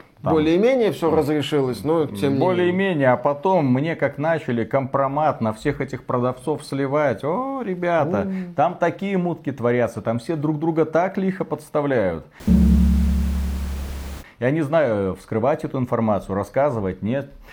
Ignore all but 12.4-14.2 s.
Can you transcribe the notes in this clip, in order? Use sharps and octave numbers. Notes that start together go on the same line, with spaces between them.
C#2 F3 F#3 A3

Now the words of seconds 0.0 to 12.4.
Там. Более-менее все разрешилось, но тем не Более-менее, а потом мне как начали компромат на всех этих продавцов сливать. О, ребята, mm. там такие мутки творятся, там все друг друга так лихо подставляют.